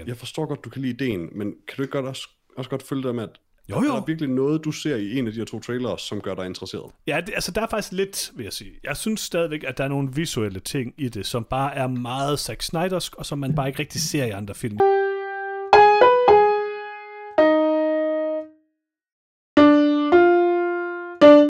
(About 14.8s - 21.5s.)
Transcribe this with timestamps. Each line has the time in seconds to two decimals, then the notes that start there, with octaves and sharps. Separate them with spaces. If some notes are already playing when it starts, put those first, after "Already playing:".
Already playing: G4 G5
15.73 G#4 G#5
16.01 B4 B5
16.28 G#4 G#5
17.38 D#4 D#5
19.57 D4 D5
20.12 F4
21.21 D4 D5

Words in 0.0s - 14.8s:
Jeg, jeg forstår godt, du kan lide ideen, men kan du ikke godt også, også godt følge dig med, at Jo, jo. er der virkelig noget, du ser i en af de her to trailers, som gør dig interesseret? Ja, det, altså der er faktisk lidt, vil jeg sige. Jeg synes stadigvæk, at der er nogle visuelle ting i det, som bare er meget Zack Snydersk, og som man bare ikke rigtig ser i andre film.